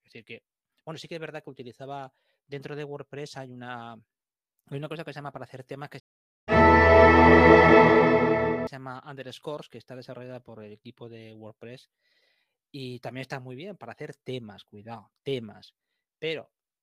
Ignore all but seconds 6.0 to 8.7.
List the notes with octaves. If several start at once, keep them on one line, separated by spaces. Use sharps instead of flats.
E2 B2 E3 A4 E5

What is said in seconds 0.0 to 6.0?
Es decir, que bueno, sí que es verdad que utilizaba dentro de WordPress hay una, hay una cosa que se llama para hacer temas que